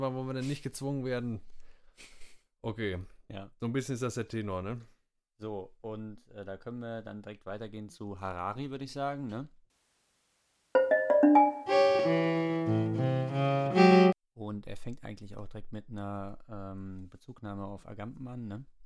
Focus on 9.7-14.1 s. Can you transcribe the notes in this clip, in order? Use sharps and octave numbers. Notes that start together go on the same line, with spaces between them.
C5
D#5
D5
D4
G#5
G4 C#5
E3
A2
C3
C#3
F#3 G#3 G4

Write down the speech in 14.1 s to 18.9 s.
Und er fängt eigentlich auch direkt mit einer ähm, Bezugnahme auf Agamben an, ne?